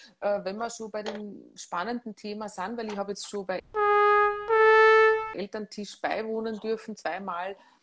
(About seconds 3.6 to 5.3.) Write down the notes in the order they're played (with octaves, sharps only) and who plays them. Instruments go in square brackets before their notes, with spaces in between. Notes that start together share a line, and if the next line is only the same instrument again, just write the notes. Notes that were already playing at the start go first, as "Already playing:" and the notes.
[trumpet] G#4
A4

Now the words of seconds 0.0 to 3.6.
Äh, wenn wir schon bei dem spannenden Thema sind, weil ich habe jetzt schon bei